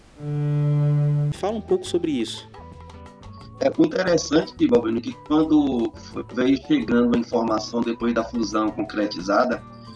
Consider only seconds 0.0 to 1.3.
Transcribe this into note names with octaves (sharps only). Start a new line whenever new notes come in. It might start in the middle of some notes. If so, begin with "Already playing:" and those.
D3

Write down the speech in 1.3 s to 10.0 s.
Fala um pouco sobre isso. É interessante, Balbino, que quando veio chegando a informação depois da fusão concretizada,